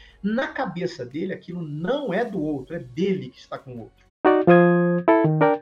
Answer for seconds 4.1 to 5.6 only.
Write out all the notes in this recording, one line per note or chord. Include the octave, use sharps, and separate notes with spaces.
D#4 F#4 D5
F3 F4 C5 D#6 G#6
E4 A4
D#3
D4 A#4 D5 G5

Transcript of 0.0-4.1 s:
na cabeça dele aquilo não é do outro, é dele que está com o outro,